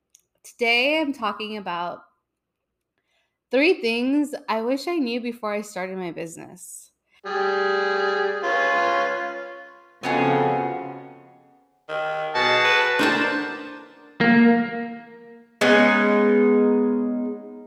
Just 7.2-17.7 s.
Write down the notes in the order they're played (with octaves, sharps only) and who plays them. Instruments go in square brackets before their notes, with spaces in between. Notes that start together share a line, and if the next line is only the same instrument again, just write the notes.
[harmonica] G3 G#4
C#4 F4 B4
[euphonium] F2 [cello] C#3 [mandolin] B3 F#4 G#4
[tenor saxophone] D#3
[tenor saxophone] B2 [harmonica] F#4 G#4 A5
[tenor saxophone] B4
[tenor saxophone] B3 [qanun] D4 A#4 A5 [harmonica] C5
[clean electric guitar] A#3
[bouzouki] G#3 B3 C#4 D#4